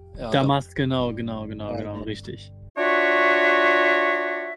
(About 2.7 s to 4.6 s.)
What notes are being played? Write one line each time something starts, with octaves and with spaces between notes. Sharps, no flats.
D4 F4 F#4 C#5 E5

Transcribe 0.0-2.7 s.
Ja, Damast, genau, genau, genau, genau, richtig.